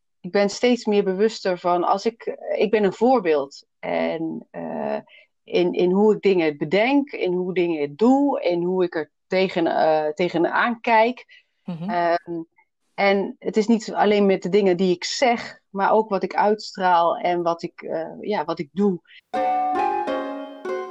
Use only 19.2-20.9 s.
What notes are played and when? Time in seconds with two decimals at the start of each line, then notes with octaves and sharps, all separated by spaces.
19.34 D4 C5 F#5
19.75 F4 G4 G#5
20.07 C#4 C5 D#5
20.65 F#4 C5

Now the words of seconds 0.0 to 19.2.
ik ben steeds meer bewuster van als ik. Ik ben een voorbeeld. En uh, in, in hoe ik dingen bedenk, in hoe dingen doe, in hoe ik er tegen, uh, tegenaan kijk. Mm-hmm. Um, en het is niet alleen met de dingen die ik zeg, maar ook wat ik uitstraal en wat ik, uh, ja, wat ik doe.